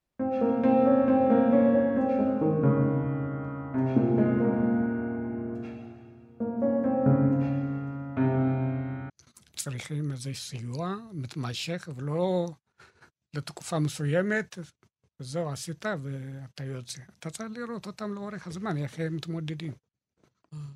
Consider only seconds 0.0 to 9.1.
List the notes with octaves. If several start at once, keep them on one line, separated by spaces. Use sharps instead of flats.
C4
A#3
C4
C#4
C4
A#3
C#4
C#4
C4
G#3
D#3
C#3
C3
A#2
G#3
A#3
A#3
C#4
C4
C#3
C3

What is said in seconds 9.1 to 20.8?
צריכים איזה סיוע מתמשך, ולא לתקופה מסוימת, וזהו, עשית ואתה יוצא. אתה צריך לראות אותם לאורך הזמן, איך הם מתמודדים.